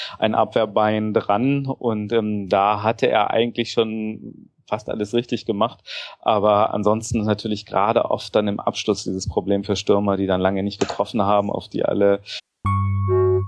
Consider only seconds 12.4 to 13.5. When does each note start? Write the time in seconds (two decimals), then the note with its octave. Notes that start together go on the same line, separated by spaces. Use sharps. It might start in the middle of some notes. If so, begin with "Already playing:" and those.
12.65 G2 C#6
13.09 F#4